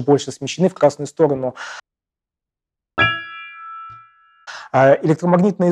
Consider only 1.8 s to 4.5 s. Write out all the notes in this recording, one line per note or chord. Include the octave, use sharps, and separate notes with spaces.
E6 G#6 D7 F7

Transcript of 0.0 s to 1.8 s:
и больше смещены в красную сторону.